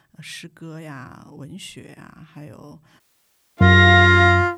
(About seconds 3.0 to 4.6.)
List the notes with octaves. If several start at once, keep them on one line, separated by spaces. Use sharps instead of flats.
F#2 F4 F5 A#6